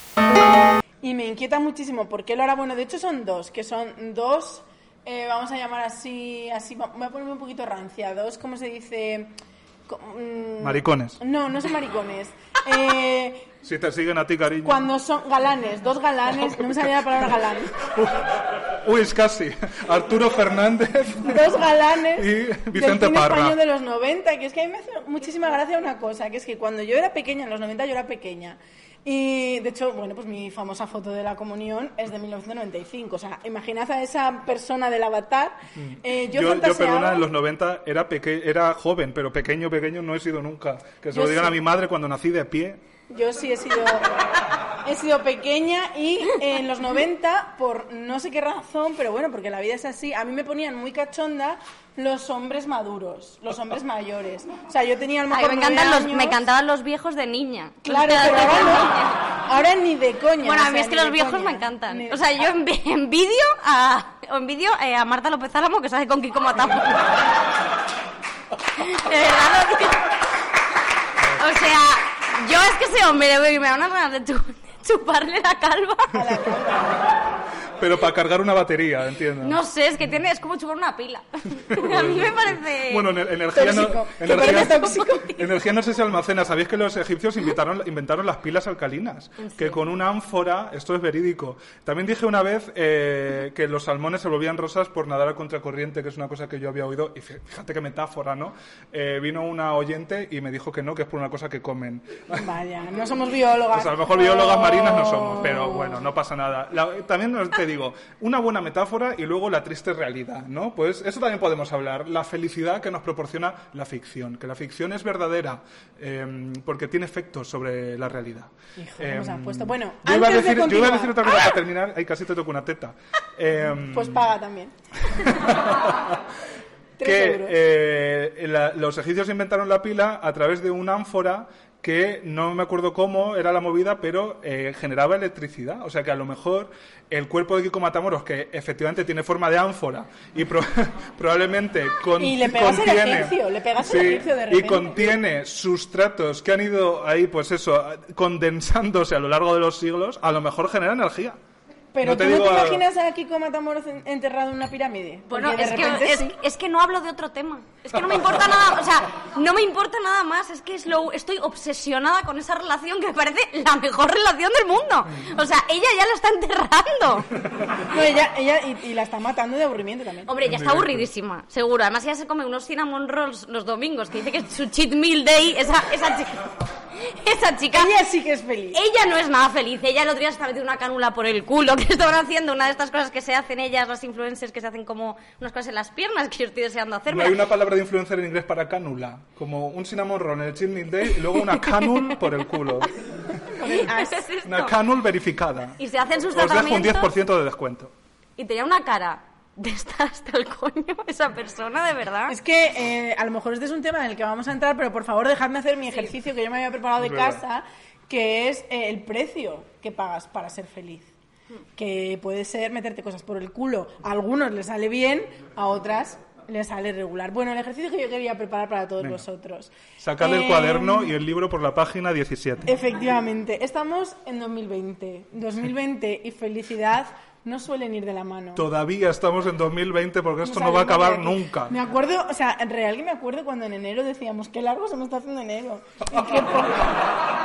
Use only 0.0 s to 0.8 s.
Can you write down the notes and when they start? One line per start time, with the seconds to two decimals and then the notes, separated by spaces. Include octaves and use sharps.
0.17 A3 D#5
0.29 B3
0.35 G#4
0.41 A3
0.53 D#5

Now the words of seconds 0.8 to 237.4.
y me inquieta muchísimo. ¿Por qué lo hará? Bueno, de hecho son dos, que son dos, eh, vamos a llamar así, así, voy a ponerme un poquito rancia, dos, ¿cómo se dice? Mm, Maricones. No, no son maricones. Eh, Si te siguen a ti, cariño. cuando son galanes, dos galanes, no me salía la palabra galán. Uy, es casi. Arturo Fernández. dos galanes Y Vicente del cine Parra. español de los 90, que es que a mí me hace muchísima gracia una cosa, que es que cuando yo era pequeña, en los 90 yo era pequeña, y de hecho, bueno, pues mi famosa foto de la comunión es de 1995, o sea, imaginad a esa persona del avatar, eh, yo, Mm. Yo, yo, fantaseaba... perdona, en los 90 era, peque era joven, pero pequeño, pequeño no he sido nunca. Que se Yo lo digan sí. a mi madre cuando nací de pie. Yo sí he sido... he sido pequeña y en los 90, por no sé qué razón, pero bueno, porque la vida es así, a mí me ponían muy cachonda los hombres maduros, los hombres mayores. O sea, yo tenía a lo Ay, mejor me, encantan los, años. me encantaban los viejos de niña. Claro, pero ahora no. Ahora ni de coña. Bueno, o a mí es que los viejos coña. me encantan. Ni- O sea, yo envi- envidio a, envidio eh, a Marta López Álamo que sale con Kiko Matamos. De verdad. O sea, yo es que ese hombre me da unas ganas de chu- chuparle la calva. Pero para cargar una batería, entiendo. No sé, es que tiene, es como chupar una pila. A mí me parece... Bueno, ener- energía no, Tóxico. ¿Te energía, tóxico? energía no sé si almacena. ¿Sabéis que los egipcios inventaron, inventaron las pilas alcalinas? Que con una ánfora, esto es verídico. También dije una vez eh, que los salmones se volvían rosas por nadar a contracorriente, que es una cosa que yo había oído. Y fí- fíjate qué metáfora, ¿no? Eh, vino una oyente y me dijo que no, que es por una cosa que comen. Vaya, no somos biólogas. Pues a lo mejor biólogas Oh. marinas no somos, pero bueno, no pasa nada. La- también os- te digo, una buena metáfora y luego la triste realidad, ¿no? Pues eso también podemos hablar. La felicidad que nos proporciona la ficción, que la ficción es verdadera eh, porque tiene efectos sobre la realidad. Hijo, ¿cómo se han Em, puesto? Bueno, yo iba, a antes de decir, yo iba a decir otra cosa para terminar. Ay, casi te toco una teta. Em, Pues paga también. Que eh, la- los egipcios inventaron la pila a través de una ánfora que no me acuerdo cómo era la movida, pero eh, generaba electricidad. O sea que a lo mejor el cuerpo de Kiko Matamoros, que efectivamente tiene forma de ánfora y pro- probablemente con- Y le pegas el contiene, le pegas el y contiene sustratos que han ido ahí, pues eso, condensándose a lo largo de los siglos, a lo mejor genera energía. Pero No te tú no te a- imaginas a Kiko Matamoros en- enterrado en una pirámide. Bueno, de es que, repente es, sí. es que no hablo de otro tema. Es que no me importa nada, o sea, no me importa nada más. Es que es lo, estoy obsesionada con esa relación que me parece la mejor relación del mundo. O sea, ella ya la está enterrando. No, ella, ella y, y la está matando de aburrimiento también. Hombre, ya está aburridísima, seguro. Además, ella se come unos cinnamon rolls los domingos, que dice que es su cheat meal day. Esa, esa chica. Esa chica. Ella sí que es feliz. Ella no es nada feliz. Ella el otro día se está metiendo una cánula por el culo. Que estaban haciendo una de estas cosas que se hacen ellas, las influencers, que se hacen como unas cosas en las piernas, que yo estoy deseando No hacerme. hay una palabra de influencer en inglés para cánula, como un cinnamon roll en el meal day y luego una canul por el culo. Ah. Una canul verificada. Y se hacen sus Os dejo un tratamientos 10% de descuento. y tenía una cara de estar hasta el coño esa persona, de verdad. Es que eh, a lo mejor este es un tema en el que vamos a entrar, pero por favor dejadme hacer mi ejercicio que yo me había preparado de casa, que es eh, el precio que pagas para ser feliz. Que puede ser meterte cosas por el culo. A algunos les sale bien, a otras les sale regular. Bueno, el ejercicio que yo quería preparar para todos Venga. vosotros. Sacad el Eh, cuaderno y el libro por la página 17. Efectivamente, estamos en 2020. 2020 y felicidad no suelen ir de la mano. Todavía estamos en 2020 porque esto No no va a acabar nunca. Me acuerdo, o sea, en real que me acuerdo cuando en enero decíamos, qué largo se me está haciendo enero. Y qué poco,